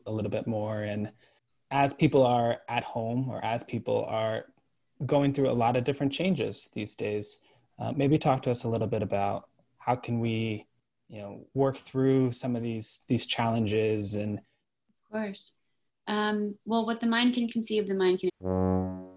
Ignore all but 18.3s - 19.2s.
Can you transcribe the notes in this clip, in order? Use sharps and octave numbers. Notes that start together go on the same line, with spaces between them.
F#2